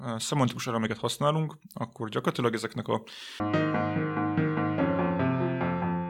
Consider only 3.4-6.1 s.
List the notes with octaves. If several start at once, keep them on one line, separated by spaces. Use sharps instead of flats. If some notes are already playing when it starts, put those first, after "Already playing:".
Already playing: G#2
D#3 D#4
G#2
D#3
G#2
D#3
G#2
F2 C#4
F2
C3
F3
F2
F2